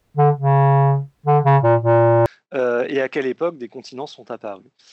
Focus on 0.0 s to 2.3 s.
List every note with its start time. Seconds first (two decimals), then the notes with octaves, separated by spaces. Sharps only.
0.17 D3
0.36 C#3
1.26 D3
1.44 C#3
1.63 A#2
1.81 A#2